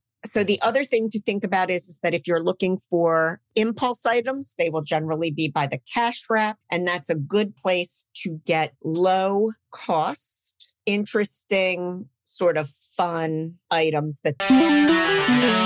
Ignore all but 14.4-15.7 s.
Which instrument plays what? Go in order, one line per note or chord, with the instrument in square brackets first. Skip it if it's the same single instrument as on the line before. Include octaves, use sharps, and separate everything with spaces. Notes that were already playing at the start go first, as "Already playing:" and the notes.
Already playing: [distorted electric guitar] G3
[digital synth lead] C4
E4
D4
[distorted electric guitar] F#3 [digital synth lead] E4
[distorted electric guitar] E3 [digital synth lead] G4
[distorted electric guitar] D3
[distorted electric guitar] D3 [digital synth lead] B3
[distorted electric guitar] E3 [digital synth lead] B3
[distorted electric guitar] F#3 [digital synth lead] A3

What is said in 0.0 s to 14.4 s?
So the other thing to think about is, is that if you're looking for impulse items, they will generally be by the cash wrap. And that's a good place to get low cost, interesting, sort of fun items that